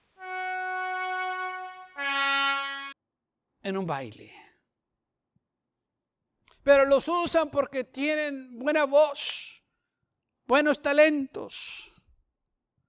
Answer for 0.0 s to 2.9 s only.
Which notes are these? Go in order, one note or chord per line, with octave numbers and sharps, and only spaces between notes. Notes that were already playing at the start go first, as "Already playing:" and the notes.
F#4
C#4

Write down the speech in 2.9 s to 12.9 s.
en un baile? Pero los usan porque tienen buena voz, buenos talentos